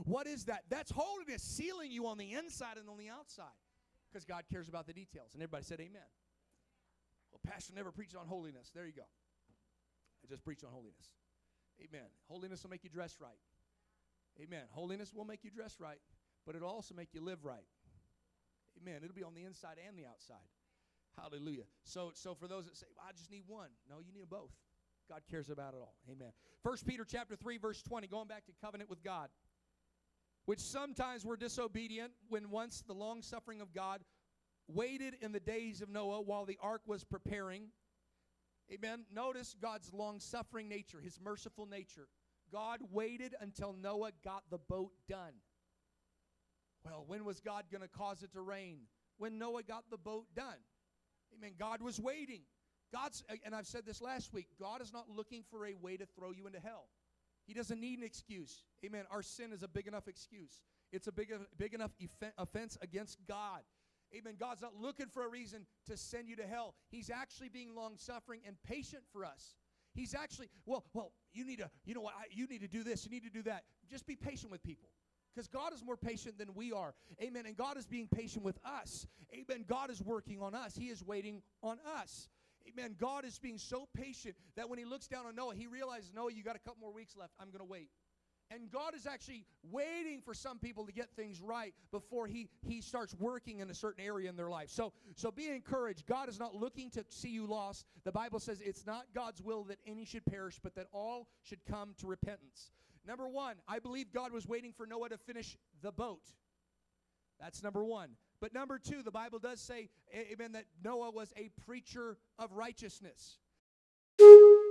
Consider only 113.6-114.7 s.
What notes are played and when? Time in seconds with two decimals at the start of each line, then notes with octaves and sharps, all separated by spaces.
114.20 G#4